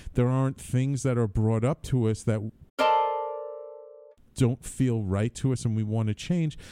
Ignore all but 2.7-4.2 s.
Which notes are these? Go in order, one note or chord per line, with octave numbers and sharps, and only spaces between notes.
A4 A#4 C5 D5 D#5 A5